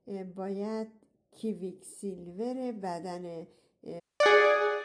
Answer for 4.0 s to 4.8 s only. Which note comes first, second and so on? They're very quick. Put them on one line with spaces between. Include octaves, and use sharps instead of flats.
D5 F#5 G#4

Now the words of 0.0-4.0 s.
باید kvicksilver بدن